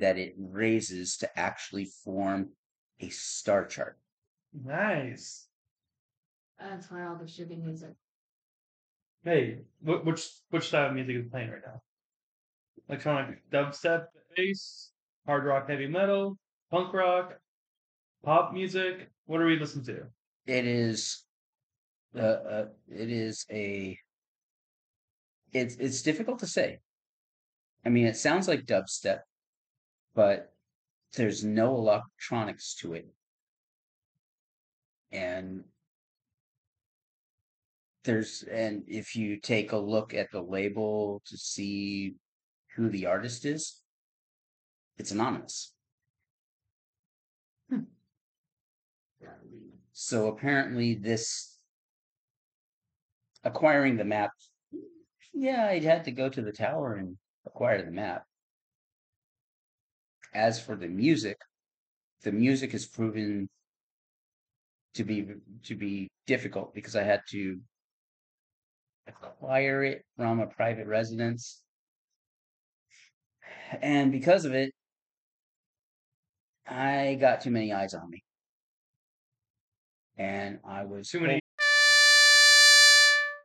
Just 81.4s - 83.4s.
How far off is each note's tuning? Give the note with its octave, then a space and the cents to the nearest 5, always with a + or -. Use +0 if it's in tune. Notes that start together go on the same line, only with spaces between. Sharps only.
D5 -10